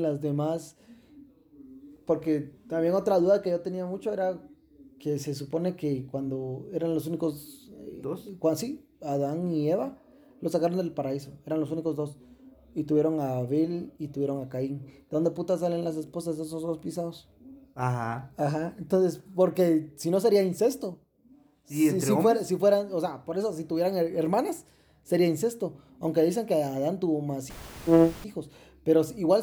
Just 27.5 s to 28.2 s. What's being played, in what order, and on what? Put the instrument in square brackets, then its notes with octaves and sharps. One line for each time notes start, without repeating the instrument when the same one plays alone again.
[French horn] E3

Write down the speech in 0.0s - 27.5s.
las demás. Porque también otra duda que yo tenía mucho era que se supone que cuando eran los únicos eh, ¿Dos? Cuando sí, Adán y Eva los sacaron del paraíso, eran los únicos dos. Y tuvieron a Abel y tuvieron a Caín. ¿De dónde putas salen las esposas de esos dos pisados? Ajá. Ajá, entonces, porque si no sería incesto. ¿Y si, si fuera- si fueran, o sea, por eso, si tuvieran her- hermanas, sería incesto. Aunque dicen que Adán tuvo más